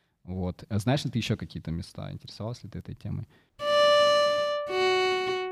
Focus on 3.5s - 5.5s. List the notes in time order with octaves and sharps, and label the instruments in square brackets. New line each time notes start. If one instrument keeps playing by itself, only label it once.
[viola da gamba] D5
F#4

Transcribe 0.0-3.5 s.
Вот. А знаешь ли ты еще какие-то места? Интересовалась ли ты этой темой?